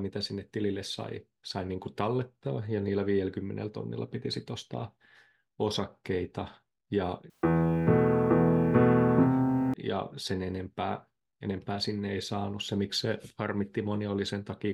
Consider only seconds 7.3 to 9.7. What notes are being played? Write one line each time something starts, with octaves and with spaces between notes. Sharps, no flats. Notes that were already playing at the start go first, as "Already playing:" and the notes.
E2
B2 A3
E2
B2 A3
C3